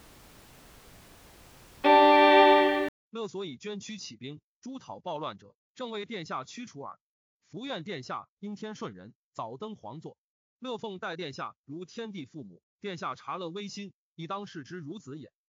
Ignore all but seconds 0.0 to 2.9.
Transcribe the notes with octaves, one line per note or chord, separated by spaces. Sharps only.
D4 G4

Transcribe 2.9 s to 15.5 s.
乐所以捐躯起兵。”诸讨暴乱者，正为殿下驱除耳。福愿殿下因天顺人，早登皇座。乐奉待殿下如天地父母，殿下察乐微心，亦当视之如子也。